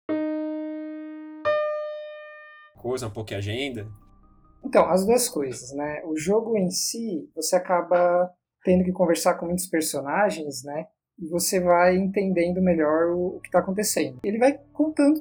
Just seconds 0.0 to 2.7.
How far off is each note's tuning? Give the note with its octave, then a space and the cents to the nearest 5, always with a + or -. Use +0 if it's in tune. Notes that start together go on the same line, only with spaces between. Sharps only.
D#4 -15
D5 +45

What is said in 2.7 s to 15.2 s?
coisa, um pouco de agenda? Então, as duas coisas, né? O jogo em si, você acaba tendo que conversar com muitos personagens, né? E você vai entendendo melhor o, o que está acontecendo. Ele vai contando